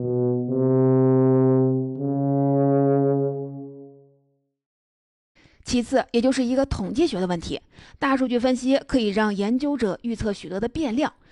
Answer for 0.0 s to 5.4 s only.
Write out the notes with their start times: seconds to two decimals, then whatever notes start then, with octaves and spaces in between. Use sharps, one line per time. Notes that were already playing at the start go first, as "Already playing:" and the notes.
Already playing: B2
0.50 C3
1.98 C#3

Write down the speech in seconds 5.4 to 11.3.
其次，也就是一个统计学的问题。大数据分析可以让研究者预测许多的变量，